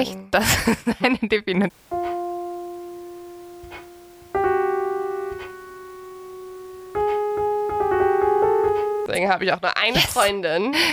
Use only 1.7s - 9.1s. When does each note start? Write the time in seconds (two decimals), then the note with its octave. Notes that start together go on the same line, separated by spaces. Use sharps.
1.91 F4
4.35 G4
4.44 F#4
6.95 G#4
7.37 G#4
7.69 G#4
7.80 G4
7.91 F#4
8.00 G4
8.21 G#4
8.42 A4
8.64 G#4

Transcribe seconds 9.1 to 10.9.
Deswegen habe ich auch nur eine Yes. Freundin.